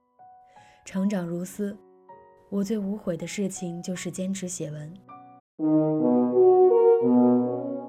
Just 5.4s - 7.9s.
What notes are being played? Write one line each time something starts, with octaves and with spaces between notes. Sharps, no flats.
D#3
B2
F#4
A#4
B2
C#4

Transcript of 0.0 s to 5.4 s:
成长如斯，我最无悔的事情就是坚持写文。